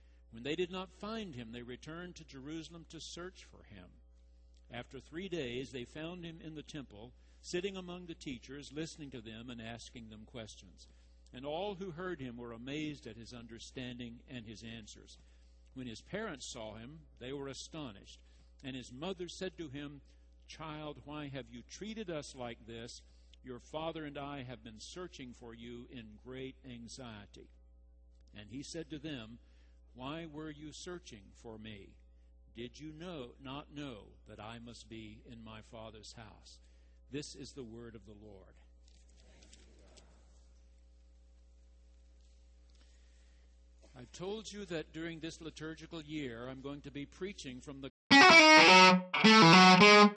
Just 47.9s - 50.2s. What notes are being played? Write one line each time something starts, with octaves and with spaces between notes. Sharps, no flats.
C#4
F#4
E4
D#4
E3
F#3
A3
E3
F#3
G#3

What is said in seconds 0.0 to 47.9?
When they did not find him, they returned to Jerusalem to search for him. After three days, they found him in the temple, sitting among the teachers, listening to them and asking them questions. And all who heard him were amazed at his understanding and his answers. When his parents saw him, they were astonished. And his mother said to him, Child, why have you treated us like this? Your father and I have been searching for you in great anxiety. And he said to them, why were you searching for me? Did you know not know that I must be in my Father's house? This is the word of the Lord. I've told you that during this liturgical year I'm going to be preaching from the